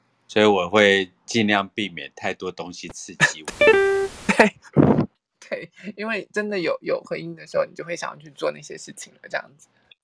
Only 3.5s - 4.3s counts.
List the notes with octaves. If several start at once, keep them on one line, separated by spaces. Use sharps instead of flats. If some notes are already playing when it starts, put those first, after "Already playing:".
D5
A4
G4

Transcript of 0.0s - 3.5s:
所以我会尽量避免太多东西刺激我。